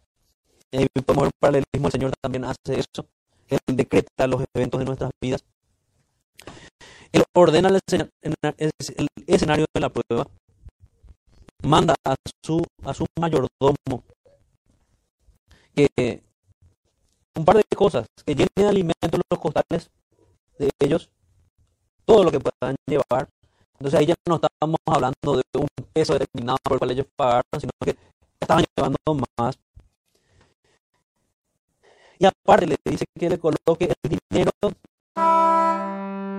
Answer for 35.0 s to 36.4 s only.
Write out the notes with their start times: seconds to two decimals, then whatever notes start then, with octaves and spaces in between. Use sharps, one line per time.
35.17 G3 E4